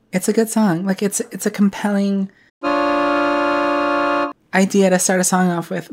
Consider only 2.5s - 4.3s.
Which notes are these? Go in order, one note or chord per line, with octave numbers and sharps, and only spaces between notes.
D4 F4 C#5 D#6 F6